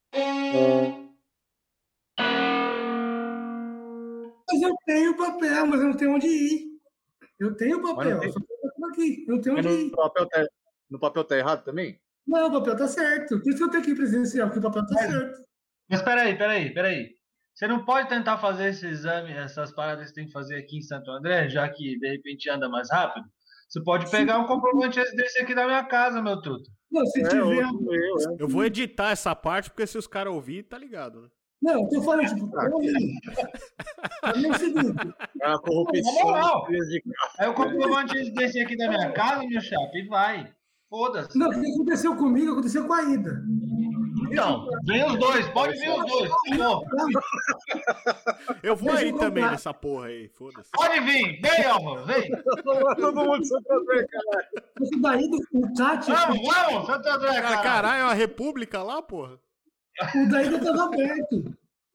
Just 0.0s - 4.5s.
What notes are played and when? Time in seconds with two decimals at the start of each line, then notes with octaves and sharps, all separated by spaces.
0.14 C#4
0.52 C3
2.19 A#3 F#5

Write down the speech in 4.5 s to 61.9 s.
Mas eu tenho papel, mas eu não tenho onde ir. Eu tenho Mas papel, não tem- só que eu tô aqui. Eu não tenho Mas onde no ir. papel, tá, no papel tá errado também? Não, o papel tá certo. Por isso que eu tenho que ir presencial, porque o papel tá certo. Mas peraí, peraí, peraí. Você não pode tentar fazer esse exame, essas paradas que você tem que fazer aqui em Santo André, já que de repente anda mais rápido? Você pode pegar um comprovante de residência aqui da minha casa, meu truto. Não, se É, tiver. eu, é. Eu vou editar essa parte, porque se os caras ouvir, tá ligado, né? Não, eu tô falando, tipo, porém. Pra mim é o seguinte. É a corrupção. Aí o comprovante de residência aqui da minha casa, meu chapa, e vai. Foda-se. Não, o que aconteceu comigo aconteceu com a Ida. Então, vem os dois, pode vir os dois. Eu vou aí também nessa porra aí, foda-se. Pode vir, vem, Álvaro, vem. Todo mundo Santo André, cara. Esse daí do o Tati, Vamos, vamos, Santo André, Cara, cara. caralho, é uma república lá, porra? o daí não tava aberto.